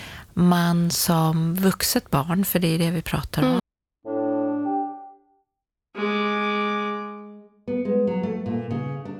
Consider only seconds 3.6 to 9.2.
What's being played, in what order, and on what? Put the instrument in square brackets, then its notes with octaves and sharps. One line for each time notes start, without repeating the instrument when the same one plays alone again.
[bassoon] A2 [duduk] D4
[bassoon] G4
[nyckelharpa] G#3 D6
[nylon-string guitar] B3
G#3
F#3
A3
A#2
C#3
D4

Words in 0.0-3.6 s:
man som vuxet barn, för det är det vi pratar mm.